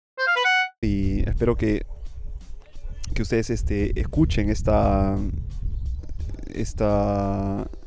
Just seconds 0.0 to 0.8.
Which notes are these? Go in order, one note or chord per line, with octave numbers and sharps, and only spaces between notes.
C5
F5
B4
F#5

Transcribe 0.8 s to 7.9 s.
Y espero que, que ustedes este, escuchen esta, esta,